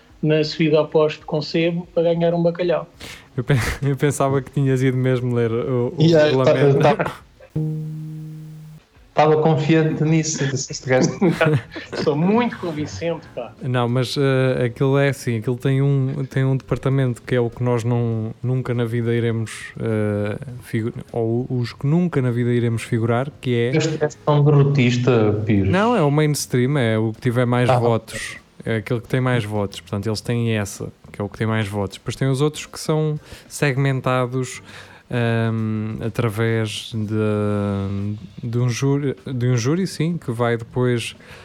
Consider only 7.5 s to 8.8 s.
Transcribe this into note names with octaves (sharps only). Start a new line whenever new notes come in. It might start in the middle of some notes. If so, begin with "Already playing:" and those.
D#3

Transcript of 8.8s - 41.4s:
Estava confiante nisso. Sou muito convincente, pá. Não, mas eh, aquilo é assim, aquilo tem um, tem um departamento que é o que nós não, nunca na vida iremos figu- ou os que nunca na vida iremos figurar, que é este é tão derrotista, Pires. não, é o mainstream, é o que tiver mais Ah. votos, é aquele que tem mais votos, portanto eles têm essa, que é o que tem mais votos. Depois tem os outros que são segmentados ahm, através de, de, um júri, de um júri, sim, que vai depois